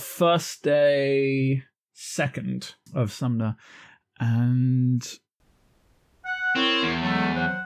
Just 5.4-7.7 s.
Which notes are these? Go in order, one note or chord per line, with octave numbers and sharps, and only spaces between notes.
F#5
C4 E4 A#4 C#5
E2
F#3 G#3 A3
F#3 C5 F#5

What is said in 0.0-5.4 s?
first day second of Sumner, and